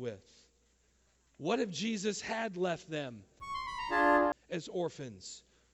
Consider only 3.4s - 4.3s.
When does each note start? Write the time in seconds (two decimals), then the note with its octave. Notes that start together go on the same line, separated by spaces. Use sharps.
3.42 C#6
3.54 C6
3.66 B5
3.78 A#5
3.90 D4 F4 G#4 A5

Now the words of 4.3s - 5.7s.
as orphans?